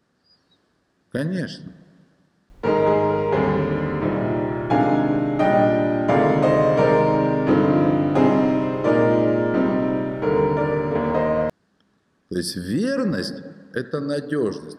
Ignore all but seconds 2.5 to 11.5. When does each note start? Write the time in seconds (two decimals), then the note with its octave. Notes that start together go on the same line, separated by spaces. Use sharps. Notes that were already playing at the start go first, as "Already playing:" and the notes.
2.63 G#2 D#3 G#3 D#4 A#4
2.86 G#4
3.09 A#4
3.32 D#2 D3 G3 C4 G#4 C5
4.02 C2 A#2 G3 C4 D#4
4.70 C3 D#3 G#3 D4 F5 G#5
5.39 A#2 G3 D4 D#5 G5
6.08 D2 C3 D#3 G#3 D5 F5
6.42 C5 D#5
6.77 C3 D#3 G#3 C4 A#4 D5
7.47 G2 D3 F3 C4 D#4
8.15 C3 G3 C4 D#4 G#4 C5
8.84 A#2 G#3 D#4 A#4 D5
9.54 C3 G3 C4 D#4
10.22 D#2 D3 G3 A#4
10.57 A#4 D5
10.91 D#2 D#3 A#3
11.14 C5 D#5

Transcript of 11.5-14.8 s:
То есть верность– это надежность.